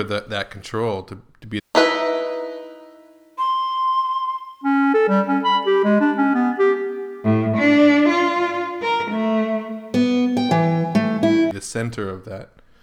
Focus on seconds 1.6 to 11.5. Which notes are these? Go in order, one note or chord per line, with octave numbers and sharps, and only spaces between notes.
D#4 E4 B4
C6
C#4
A4
G3
C#4
B5
G4
G#3
D4
C#4
B3
G4
A2
D4
F4
A#4
A3
B3
G5
E3
A3
E4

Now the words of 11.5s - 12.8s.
the center of that